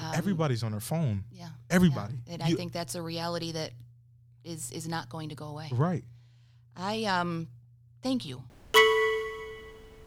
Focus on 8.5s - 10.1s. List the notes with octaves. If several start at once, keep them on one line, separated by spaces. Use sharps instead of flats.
A4 B5 C#6 B6 C#7 F#7